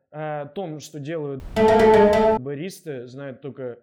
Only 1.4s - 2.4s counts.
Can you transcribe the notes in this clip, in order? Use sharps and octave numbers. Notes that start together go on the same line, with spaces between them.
A3
A#3
A3
G#3
A3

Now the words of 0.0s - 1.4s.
о том, что делают